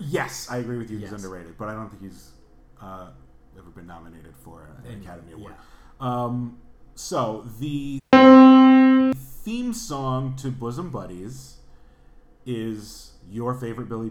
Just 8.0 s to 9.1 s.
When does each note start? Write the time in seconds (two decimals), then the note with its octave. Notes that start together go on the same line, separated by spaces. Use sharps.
8.13 C4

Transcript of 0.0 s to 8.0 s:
yes, I agree with you. Yes. He's underrated, but I don't think he's uh, ever been nominated for an Academy Award. yeah. Um, so the